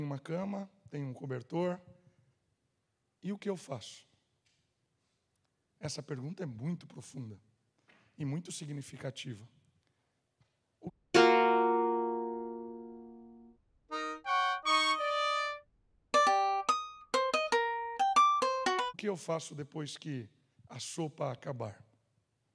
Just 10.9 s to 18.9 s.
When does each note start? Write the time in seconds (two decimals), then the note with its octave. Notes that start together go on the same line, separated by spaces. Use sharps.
11.14 A#3 F4 F#4
13.91 D#4 A#4
14.26 C#5 F#5 G5 C#6
14.65 D#4 D#5 C#6
15.00 D5
16.14 D5
16.27 G4
16.69 D#6
17.14 C5
17.34 D#5
17.52 A#4
17.99 G5
18.16 D6
18.42 C5
18.66 F#4
18.79 B4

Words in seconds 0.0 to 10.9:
uma cama, tem um cobertor, e o que eu faço? Essa pergunta é muito profunda e muito significativa. O